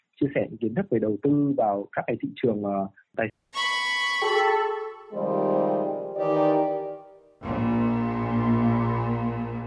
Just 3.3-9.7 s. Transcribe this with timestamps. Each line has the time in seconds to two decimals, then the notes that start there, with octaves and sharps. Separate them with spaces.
3.53 B5 C#6
4.22 F#4 G#4 A4 G5
5.13 C3 D#3 F3 G3 G#3 C4
6.16 D#3 E3 G4 D5
7.42 A#1 A#2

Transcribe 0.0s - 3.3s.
chia sẻ những kiến thức về đầu tư vào các cái thị trường uh, tài